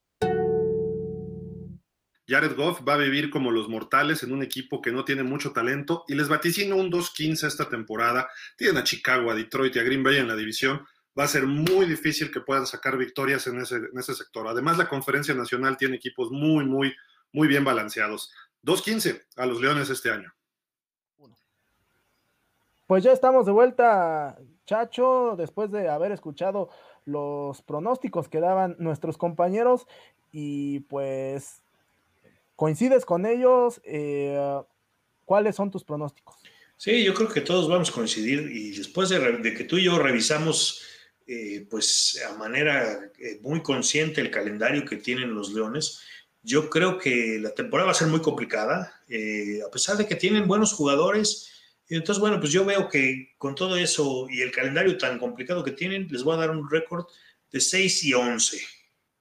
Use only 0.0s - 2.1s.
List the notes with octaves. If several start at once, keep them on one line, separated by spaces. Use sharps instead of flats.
C#2 G2 F3 F#4 A4